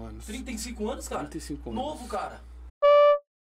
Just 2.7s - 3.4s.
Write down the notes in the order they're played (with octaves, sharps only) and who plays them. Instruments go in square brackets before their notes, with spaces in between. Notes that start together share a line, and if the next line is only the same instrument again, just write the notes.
[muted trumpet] D5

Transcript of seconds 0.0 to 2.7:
anos. 35 anos, cara? 35 anos. Novo, cara.